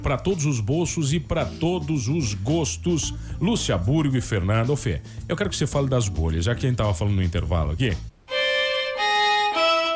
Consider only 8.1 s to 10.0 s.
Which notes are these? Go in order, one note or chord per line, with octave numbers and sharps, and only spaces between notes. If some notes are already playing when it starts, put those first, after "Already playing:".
C5 D5
G#4 A#6
E4 E5